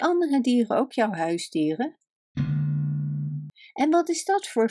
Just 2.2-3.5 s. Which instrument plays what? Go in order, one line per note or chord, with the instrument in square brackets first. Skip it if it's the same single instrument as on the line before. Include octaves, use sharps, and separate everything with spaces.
[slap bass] D3 G#3 A#3 B3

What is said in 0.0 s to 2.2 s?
andere dieren ook jouw huisdieren?